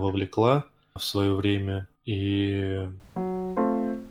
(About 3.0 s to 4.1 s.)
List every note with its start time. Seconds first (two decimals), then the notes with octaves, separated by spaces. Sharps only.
3.16 F#3
3.56 A3 C4 F4 C5